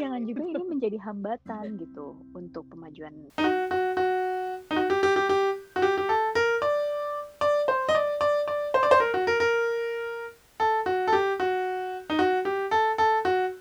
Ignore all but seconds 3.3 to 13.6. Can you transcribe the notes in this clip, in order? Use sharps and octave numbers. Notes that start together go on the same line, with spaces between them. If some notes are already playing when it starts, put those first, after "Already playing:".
D#4
F#4
F#4
F#4
D#4
F#4
G4
G4
G4
G4
F#4
G4
G4
A4
A#4
D5
D5
C5
D#5
D5
D5
D5
C5
D5
C5
A#4
F#4
A#4
A#4
A4
F#4
A4
G4
F#4
D#4
F#4
G4
A4
A4
F#4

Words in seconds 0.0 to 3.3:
jangan juga ini menjadi hambatan gitu untuk pemajuan